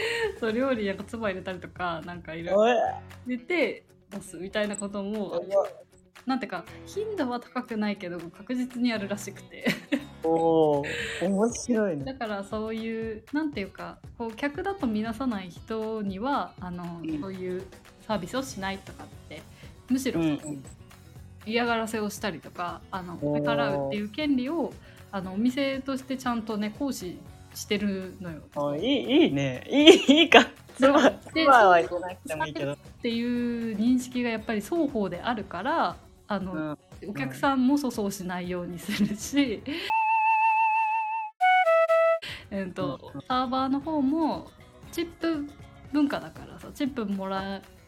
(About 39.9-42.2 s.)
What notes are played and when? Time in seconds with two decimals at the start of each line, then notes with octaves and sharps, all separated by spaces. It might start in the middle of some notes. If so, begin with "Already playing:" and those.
Already playing: A5
41.41 F#5
41.65 E5
41.88 E5